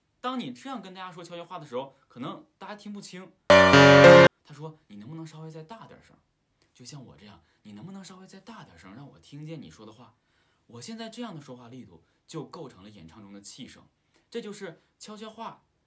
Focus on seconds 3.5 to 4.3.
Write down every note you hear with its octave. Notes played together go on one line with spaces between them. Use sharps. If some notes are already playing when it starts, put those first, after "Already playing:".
Already playing: F#2 D5
C#3
F3 C5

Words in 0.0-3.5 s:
当你这样跟大家说悄悄话的时候，可能大家听不清。